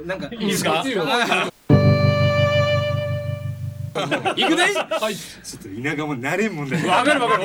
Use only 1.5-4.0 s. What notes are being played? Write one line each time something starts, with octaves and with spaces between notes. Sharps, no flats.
G2 B2 D3 D5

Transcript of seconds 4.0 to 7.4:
ね。はい。ちょっと田舎も慣れんもんだよ。わかるわかる。